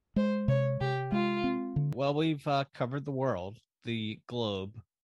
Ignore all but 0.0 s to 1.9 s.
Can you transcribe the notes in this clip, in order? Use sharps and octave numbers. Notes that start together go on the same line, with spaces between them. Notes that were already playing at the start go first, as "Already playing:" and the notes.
G#3 C5
C3 C#5
C3 G4
G#3 F4
C4
D3